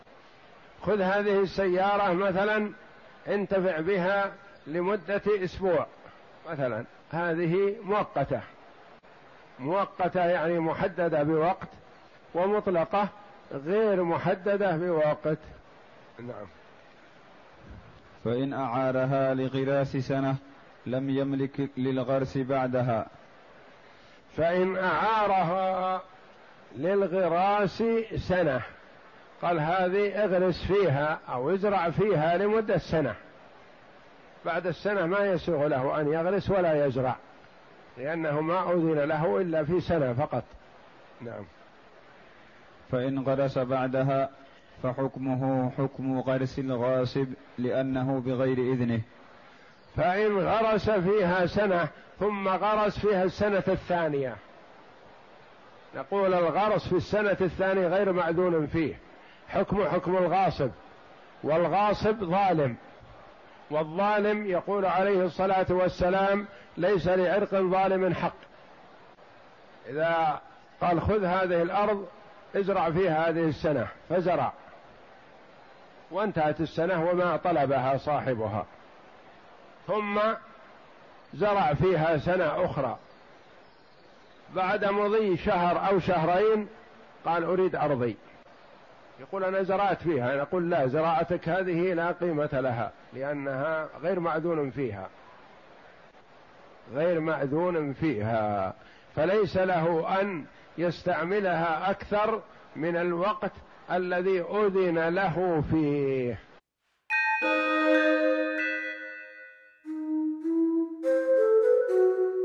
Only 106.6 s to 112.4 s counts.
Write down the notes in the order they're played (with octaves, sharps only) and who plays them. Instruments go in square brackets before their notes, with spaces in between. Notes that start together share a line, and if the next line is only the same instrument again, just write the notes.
[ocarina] A5 [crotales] G6 A#6 D#7
[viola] D#4 [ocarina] C5 [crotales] F#6
[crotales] G6 A6
F#6 B6 E7
[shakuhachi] D#4
E4
C5
A4
B4
F#4